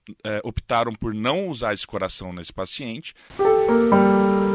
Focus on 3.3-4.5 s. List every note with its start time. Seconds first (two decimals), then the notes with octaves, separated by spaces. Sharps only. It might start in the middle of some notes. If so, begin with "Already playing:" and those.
3.39 G4
3.45 A4
3.68 A#3
3.92 G3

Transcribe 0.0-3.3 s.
eh, optaram por não usar esse coração nesse paciente,